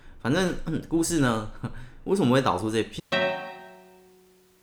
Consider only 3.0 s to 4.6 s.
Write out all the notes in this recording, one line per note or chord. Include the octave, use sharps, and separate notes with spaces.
F#3 E5 G5 A#5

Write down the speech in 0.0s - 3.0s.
反正故事呢，为什么会导出这篇？